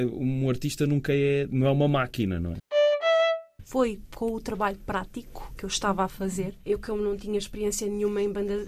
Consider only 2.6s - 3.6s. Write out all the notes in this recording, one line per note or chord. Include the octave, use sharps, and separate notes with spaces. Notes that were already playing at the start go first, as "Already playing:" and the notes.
D5
E5